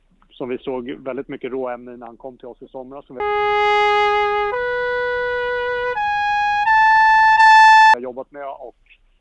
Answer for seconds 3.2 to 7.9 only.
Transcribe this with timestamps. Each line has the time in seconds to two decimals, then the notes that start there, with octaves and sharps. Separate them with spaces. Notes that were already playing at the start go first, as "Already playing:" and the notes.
Already playing: G#4
4.52 B4
5.95 G#5
6.66 A5
7.38 A5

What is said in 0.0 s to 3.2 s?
som vi såg väldigt mycket råämnen när han kom till oss i somras som vi